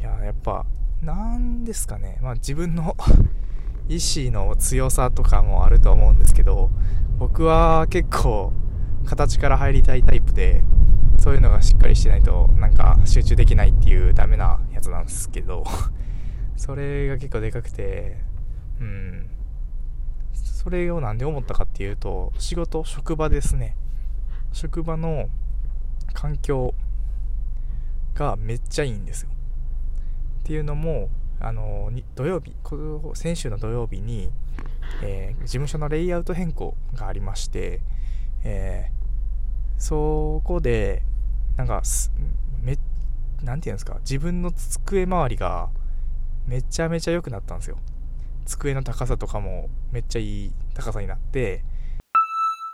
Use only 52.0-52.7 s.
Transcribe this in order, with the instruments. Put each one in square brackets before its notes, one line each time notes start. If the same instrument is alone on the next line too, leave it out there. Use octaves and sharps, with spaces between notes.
[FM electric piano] E6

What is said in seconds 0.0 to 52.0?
いややっぱなんですかね。まあ自分の意志の強さとかもあると思うんですけど僕は結構形から入りたいタイプでそういうのがしっかりしてないとなんか集中できないっていうダメなやつなんですけどそれが結構でかくてうん。それをなんで思ったかっていうと仕事職場ですね。職場の環境がめっちゃいいんですよ。っていうのもあの土曜日先週の土曜日に、えー事務所のレイアウト変更がありまして、えーそこでなんかめなんていうんですか自分の机周りがめちゃめちゃ良くなったんですよ。机の高さとかもめっちゃいい高さになって